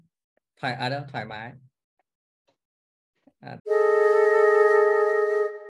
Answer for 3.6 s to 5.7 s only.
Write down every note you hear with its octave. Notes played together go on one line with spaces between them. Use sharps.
G#4 A4 D#5